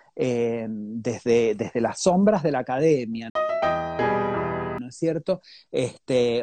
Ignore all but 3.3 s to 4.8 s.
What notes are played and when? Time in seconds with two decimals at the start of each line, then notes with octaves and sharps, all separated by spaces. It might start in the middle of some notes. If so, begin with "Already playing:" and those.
3.35 D#5
3.49 E5
3.62 E2 D#5 G5
3.99 B2 G3 G#4
4.34 E2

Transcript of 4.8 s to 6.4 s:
¿no es cierto? Este,